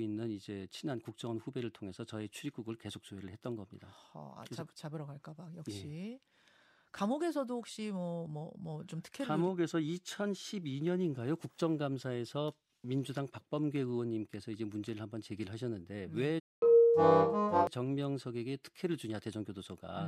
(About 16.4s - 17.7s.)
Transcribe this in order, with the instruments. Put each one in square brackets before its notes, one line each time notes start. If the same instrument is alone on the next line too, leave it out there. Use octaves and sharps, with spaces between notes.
[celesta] A#4
[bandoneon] G2 E3
G#3
G2 F3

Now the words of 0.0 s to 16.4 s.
있는 이제 친한 국정원 후배를 통해서 저의 출입국을 계속 조회를 했던 겁니다. 어, 아, 잡, 잡으러 갈까봐 역시. 예. 감옥에서도 혹시 뭐뭐뭐좀 특혜를 감옥에서 2012년인가요? 국정감사에서 민주당 박범계 의원님께서 이제 문제를 한번 제기를 하셨는데 음. 왜